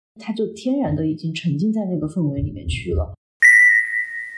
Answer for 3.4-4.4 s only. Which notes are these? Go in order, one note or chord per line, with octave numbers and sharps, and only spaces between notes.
A#6 B6